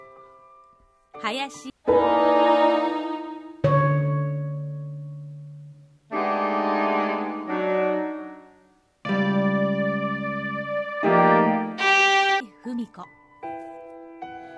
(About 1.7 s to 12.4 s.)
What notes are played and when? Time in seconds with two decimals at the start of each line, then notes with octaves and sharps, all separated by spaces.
1.88 A#3 D#4 E4 A4 B4 D5 G#5
3.64 D3 C#5
6.12 G#3 A3 B3 D4 D#4 G4
7.47 F#3 D4 D#4
9.05 C#2 G3 D5
11.03 F3 A3 A#3 D#4 G4
11.78 G4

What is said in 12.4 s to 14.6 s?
芙美子。